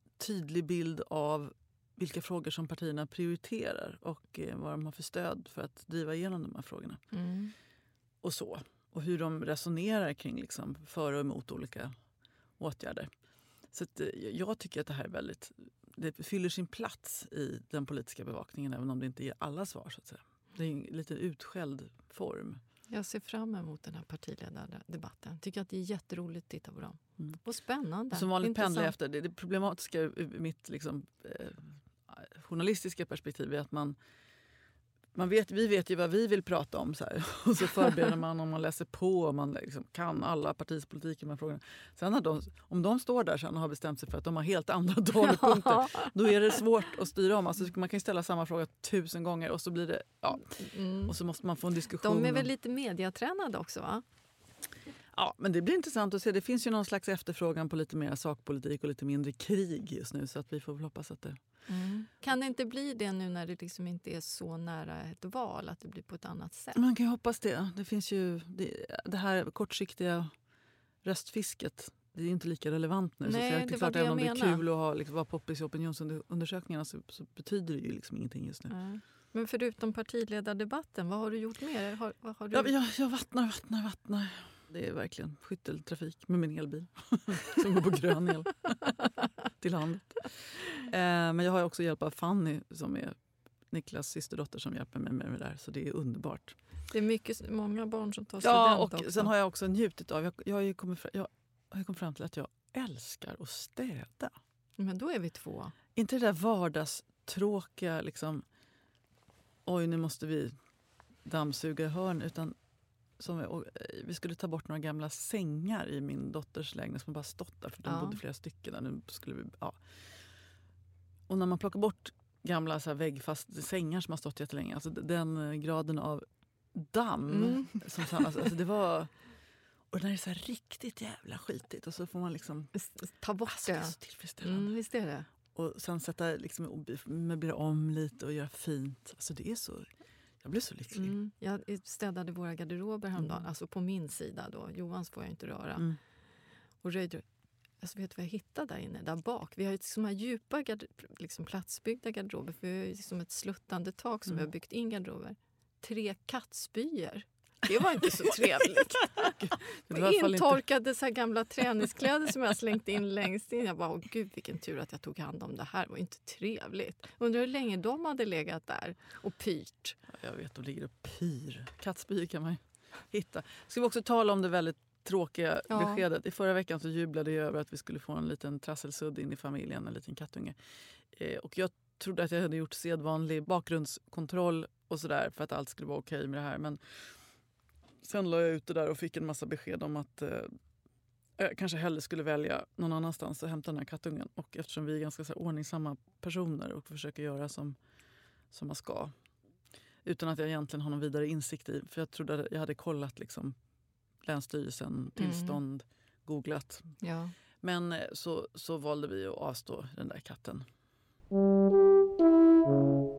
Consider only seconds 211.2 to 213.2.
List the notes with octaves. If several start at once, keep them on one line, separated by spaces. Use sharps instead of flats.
G3
G4
E4
C#3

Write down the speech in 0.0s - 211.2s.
tydlig bild av vilka frågor som partierna prioriterar och eh, vad de har för stöd för att driva igenom de här frågorna. Mm. Och så. Och hur de resonerar kring liksom, för och emot olika åtgärder. Så att, eh, jag tycker att det här är väldigt... Det fyller sin plats i den politiska bevakningen även om det inte ger alla svar. Så att säga. Det är en lite utskälld form. Jag ser fram emot den här partiledardebatten. Tycker att det är jätteroligt att titta på dem. Mm. Och spännande. Som vanligt pendlar jag efter. Det, det problematiska ur mitt liksom, eh, journalistiska perspektiv är att man, man vet, vi vet ju vad vi vill prata om. Så här. Och så förbereder man och man läser på och man liksom kan alla partiers politik i de här frågorna. Sen när de, om de står där sen och har bestämt sig för att de har helt andra talepunkter då är det svårt att styra om. Alltså, man kan ställa samma fråga tusen gånger och så blir det... Ja, Mm. och så måste man få en diskussion. De är väl lite mediatränade också? va? Ja, men det blir intressant att se. Det finns ju någon slags efterfrågan på lite mer sakpolitik och lite mindre krig just nu. Så att vi får väl hoppas att det... Kan det inte bli det nu när det liksom inte är så nära ett val? Att det blir på ett annat sätt? Man kan ju hoppas det. Det finns ju det, det här kortsiktiga röstfisket. Det är inte lika relevant nu. så Nej, säga. det är klart, det även om det är kul att ha, liksom, vara poppis i opinionsundersökningarna så, så betyder det ju liksom ingenting just nu. Nej. Men förutom partiledardebatten, vad har du gjort mer? Har, har du... Jag, jag, jag vattnar, vattnar, vattnar. Det är verkligen skytteltrafik med min elbil som går på grön el till landet. Eh, men jag har också hjälp av Fanny som är Niklas systerdotter som hjälper mig med det där. Så det är underbart. Det är mycket, många barn som tar student Ja, och också. sen har jag också njutit av... Jag, jag, har kommit, fram, jag har kommit fram till att jag älskar att städa. Men då är vi två. Inte det där vardagstråkiga liksom... Oj, nu måste vi dammsuga hörn. Utan som, eh, vi skulle ta bort några gamla sängar i min dotters lägenhet som bara stått där. För de Ja. bodde flera stycken där. Nu skulle vi, ja. Och när man plockar bort gamla så här, väggfast sängar som har stått jättelänge. Alltså den eh, graden av damm. Mm. Som, sa- alltså, alltså, det var... Och när det är så riktigt jävla skitigt och så får man liksom... Ta bort Alltså, det är det. så tillfredsställande. Mm, visst är det. Och sen sätta, liksom, möblera om lite och göra fint. Alltså det är så... Jag blev så lycklig. Mm. Jag städade våra garderober häromdagen, Mm. alltså på min sida. då. Johans får jag inte röra. Mm. Och röjde. Alltså vet du vad jag hittade där inne? Där bak. Vi har ju såna här djupa garder, liksom platsbyggda garderober. För vi har ju liksom ett sluttande tak som Mm. vi har byggt in garderober. Tre kattspyor. Det var inte så trevligt. Det var i alla fall inte- Intorkade så här gamla träningskläder som jag slängt in längst in. Jag bara, åh gud vilken tur att jag tog hand om det här. Det var inte trevligt. Undrar hur länge de hade legat där och pyrt. Jag vet, de ligger och pyr. Kattspyor kan man hitta. Ska vi också tala om det väldigt tråkiga Ja. beskedet. I förra veckan så jublade jag över att vi skulle få en liten trasselsudd in i familjen, en liten kattunge. Eh, och jag trodde att jag hade gjort sedvanlig bakgrundskontroll och sådär för att allt skulle vara okej med det här. Men sen la jag ut det där och fick en massa besked om att eh, jag kanske hellre skulle välja någon annanstans att hämta den här kattungen. Och eftersom vi är ganska så här, ordningsamma personer och försöker göra som, som man ska utan att jag egentligen har någon vidare insikt i. För jag trodde att jag hade kollat liksom, Länsstyrelsen, tillstånd, googlat. Ja. Men eh, så, så valde vi att avstå den där katten.